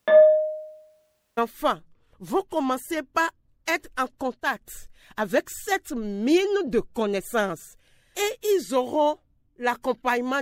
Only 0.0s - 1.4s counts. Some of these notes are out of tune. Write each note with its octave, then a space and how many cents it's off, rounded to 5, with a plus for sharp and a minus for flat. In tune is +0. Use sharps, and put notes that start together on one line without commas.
D#5 -10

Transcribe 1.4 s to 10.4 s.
enfants vont commencer par être en contact avec cette mine de connaissances et ils auront l'accompagnement